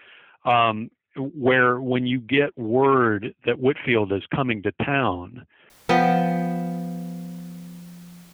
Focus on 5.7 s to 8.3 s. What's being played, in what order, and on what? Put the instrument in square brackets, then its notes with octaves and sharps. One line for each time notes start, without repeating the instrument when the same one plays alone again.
[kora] F3 B3 G5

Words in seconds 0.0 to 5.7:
Um, where when you get word that Whitefield is coming to town,